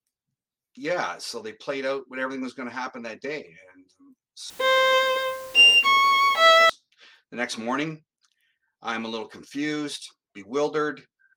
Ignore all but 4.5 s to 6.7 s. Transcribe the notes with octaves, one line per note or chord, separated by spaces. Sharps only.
C5
F7
C#6
E5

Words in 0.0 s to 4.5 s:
yeah, so they played out what everything was going to happen that day, and